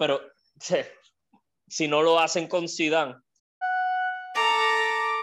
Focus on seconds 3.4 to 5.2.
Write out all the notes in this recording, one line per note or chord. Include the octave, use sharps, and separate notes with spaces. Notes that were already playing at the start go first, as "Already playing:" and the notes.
F#5
A4 A#5 D6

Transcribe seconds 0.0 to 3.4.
pero si no lo hacen con Zidane,